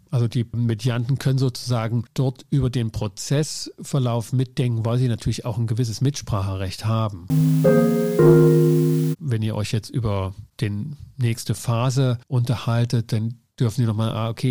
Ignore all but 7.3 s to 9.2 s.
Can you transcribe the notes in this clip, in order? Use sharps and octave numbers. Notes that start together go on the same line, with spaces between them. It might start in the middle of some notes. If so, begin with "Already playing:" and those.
Already playing: D#3 C4
F3 A#3 G#4 C5
D#3 C4 F4 A#4